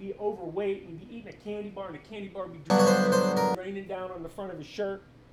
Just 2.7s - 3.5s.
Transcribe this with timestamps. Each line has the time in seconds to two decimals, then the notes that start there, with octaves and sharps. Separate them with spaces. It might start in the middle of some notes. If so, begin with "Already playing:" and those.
Already playing: G2 D3 F#3 B3 D4
2.79 C#5
2.87 C5
3.12 C5
3.37 A#4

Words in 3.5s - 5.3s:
draining down on the front of his shirt,